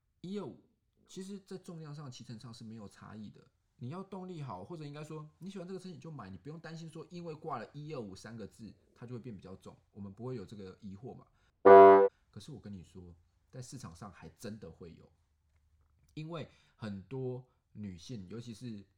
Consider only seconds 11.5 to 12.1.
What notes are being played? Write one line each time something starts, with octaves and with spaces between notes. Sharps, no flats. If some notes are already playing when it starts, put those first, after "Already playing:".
G2